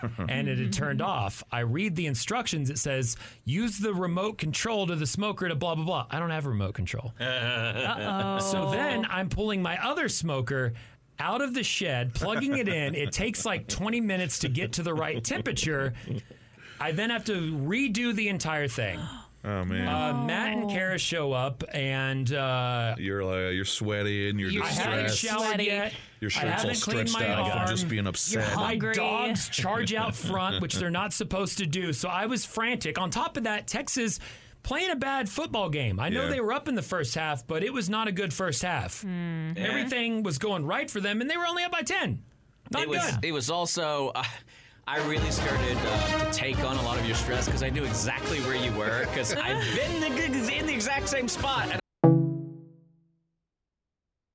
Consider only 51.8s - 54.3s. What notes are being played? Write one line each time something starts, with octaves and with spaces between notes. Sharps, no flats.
C#3 E3